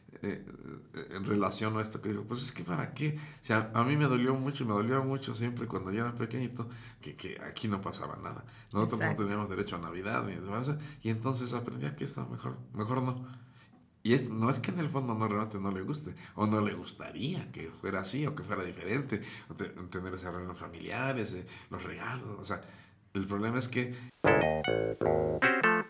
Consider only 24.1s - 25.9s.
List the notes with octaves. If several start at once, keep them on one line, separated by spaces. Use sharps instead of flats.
G1 C2 G#2 G#3 E4 A4
D#2 D#5
A1 F#5
G#1 D#2
C4 C#4 F#4 G4 C5
F3 A3 A4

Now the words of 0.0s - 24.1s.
eh, en relación a esto que digo, pues es que para qué. O sea, a mí me dolió mucho, me dolió mucho siempre cuando yo era pequeñito, que, que aquí no pasaba nada. Nosotros no teníamos derecho a Navidad ni demás. Y entonces aprendí que esto mejor, mejor no. Y es, no es que en el fondo no realmente no le guste, o no le gustaría que fuera así, o que fuera diferente, o tener esas reuniones familiares, eh, los regalos, o sea, el problema es que